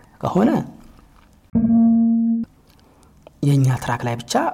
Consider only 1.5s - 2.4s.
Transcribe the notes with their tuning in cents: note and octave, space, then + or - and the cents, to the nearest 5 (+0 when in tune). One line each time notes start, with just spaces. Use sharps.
A#3 -30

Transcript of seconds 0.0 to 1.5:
ከሆነ